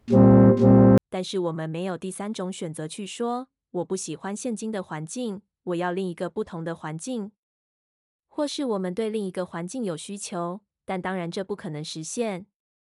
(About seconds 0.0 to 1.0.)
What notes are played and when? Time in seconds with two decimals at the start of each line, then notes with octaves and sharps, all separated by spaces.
0.10 A#2 G3 C4
0.59 A#2 G3 C4